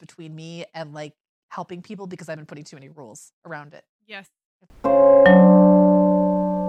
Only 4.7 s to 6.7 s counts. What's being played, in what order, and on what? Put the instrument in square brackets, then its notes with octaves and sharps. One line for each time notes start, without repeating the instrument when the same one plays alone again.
[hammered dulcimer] C#3 C#4 C5
[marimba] F#3 [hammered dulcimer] D4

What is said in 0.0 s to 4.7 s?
between me and like helping people because I've been putting too many rules around it. Yes. If